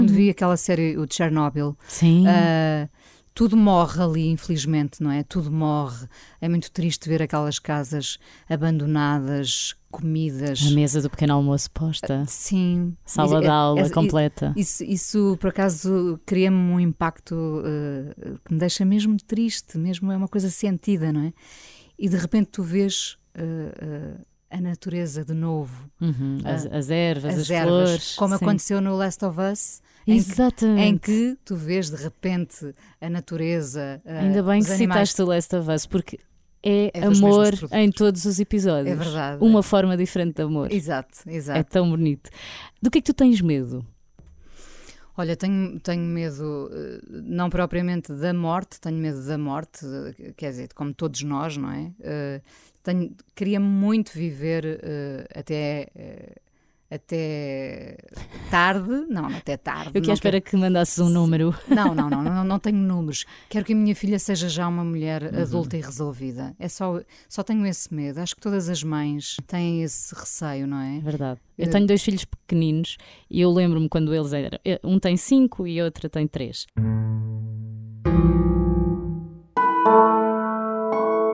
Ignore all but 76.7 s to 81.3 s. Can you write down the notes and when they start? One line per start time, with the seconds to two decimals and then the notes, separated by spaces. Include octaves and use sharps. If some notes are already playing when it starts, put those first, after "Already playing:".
76.77 A2
78.05 B1 G2 E3 F3
79.57 B4
79.85 A3
80.92 C#6